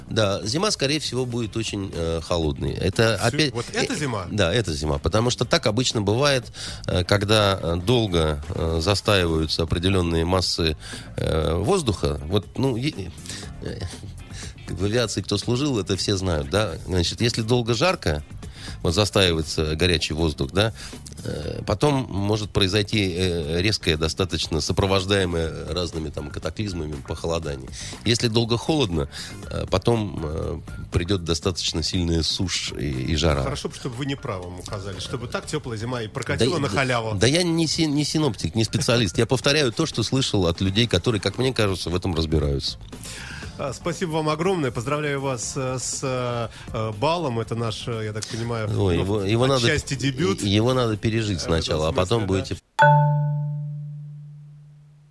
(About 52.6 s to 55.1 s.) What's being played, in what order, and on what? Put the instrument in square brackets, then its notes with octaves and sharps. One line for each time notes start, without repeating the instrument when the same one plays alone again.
[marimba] D3 A5